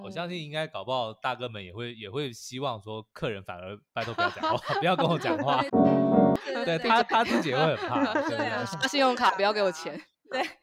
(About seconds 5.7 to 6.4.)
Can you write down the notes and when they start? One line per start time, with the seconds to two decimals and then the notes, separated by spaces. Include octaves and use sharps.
5.73 C#3 F#3 A3 A#3 D4
6.10 C#3 F#3 A#3 D4